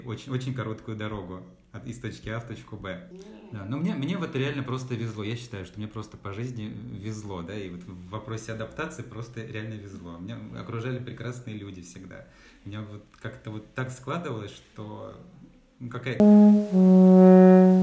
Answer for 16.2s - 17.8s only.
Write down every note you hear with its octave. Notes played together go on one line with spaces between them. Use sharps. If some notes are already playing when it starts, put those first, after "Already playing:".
Already playing: G#3
F#3